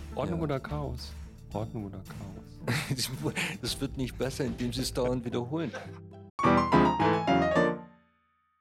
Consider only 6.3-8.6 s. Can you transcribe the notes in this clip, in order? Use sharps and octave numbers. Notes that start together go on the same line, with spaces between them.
C#6
E2 B2 G3 D6
C6
D2 C3 F3 G#3 B5
A#5
G#2 E3 A3 G#5
G#5
E2 C#3 F#3 F5
D#5
C#5
D3 F3 A#3 D5